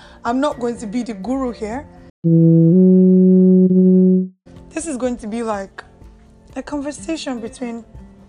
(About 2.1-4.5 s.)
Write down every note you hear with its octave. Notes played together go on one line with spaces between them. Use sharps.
E3
F#3
F#3